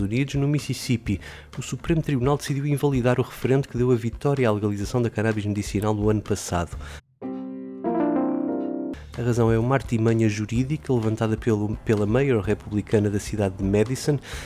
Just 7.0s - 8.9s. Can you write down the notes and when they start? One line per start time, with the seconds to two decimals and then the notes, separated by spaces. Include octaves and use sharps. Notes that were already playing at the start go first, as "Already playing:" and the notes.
7.22 G3 C4 G4
7.84 F3 A#3 E4 F4 A#4
7.94 E4
8.00 D4
8.16 C4
8.48 G3 D4 F4 A#4